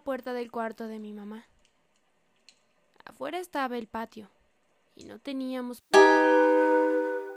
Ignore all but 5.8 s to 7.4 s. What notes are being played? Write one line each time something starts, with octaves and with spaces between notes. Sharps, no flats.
D#4 G4 B4 D#5 G#5